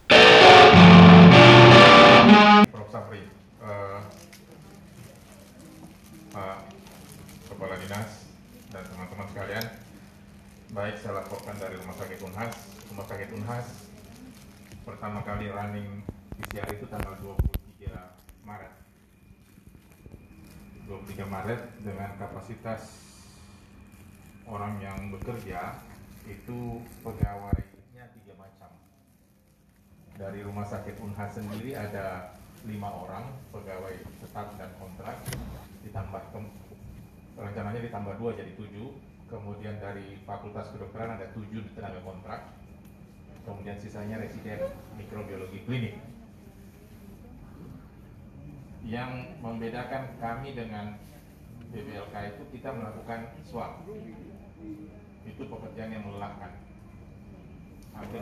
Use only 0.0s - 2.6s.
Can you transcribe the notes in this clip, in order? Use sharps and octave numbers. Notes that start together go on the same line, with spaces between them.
A4 B4 D#5
F#4 G#4 A4 C#5 F5 F#5
G2 F3 A3
B2 G3 D4 F4
G3 A#3 G4 B4 D5
G#3